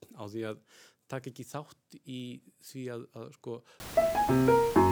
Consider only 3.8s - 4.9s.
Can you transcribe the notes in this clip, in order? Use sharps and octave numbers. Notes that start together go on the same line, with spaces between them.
E5
G#5
C3
A#4
F#2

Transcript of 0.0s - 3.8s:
á því að taka ekki þátt í því að, að sko